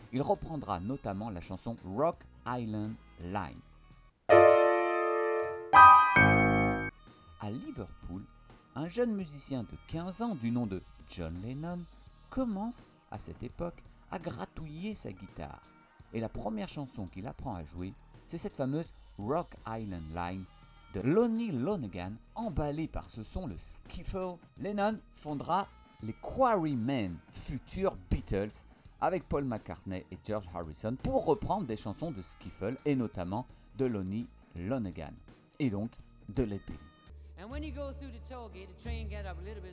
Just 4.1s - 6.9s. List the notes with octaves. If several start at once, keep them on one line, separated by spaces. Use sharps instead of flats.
F4 A4 D5 D#5 F5
G5 G#5 B5 D6 D#6 G6
G#1 G6 C#7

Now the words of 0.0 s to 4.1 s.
Il reprendra notamment la chanson Rock Island Line.